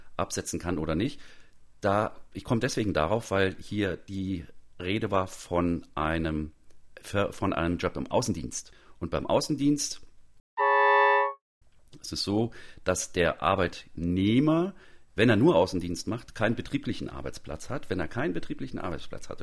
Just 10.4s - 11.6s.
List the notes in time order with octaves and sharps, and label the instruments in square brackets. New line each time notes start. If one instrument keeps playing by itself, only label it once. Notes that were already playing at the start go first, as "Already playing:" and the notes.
[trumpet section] G#4 C#5 A5 B5 C#6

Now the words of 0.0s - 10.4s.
absetzen kann oder nicht. Da, ich komme deswegen darauf, weil hier die Rede war von einem, von einem Job im Außendienst. Und beim Außendienst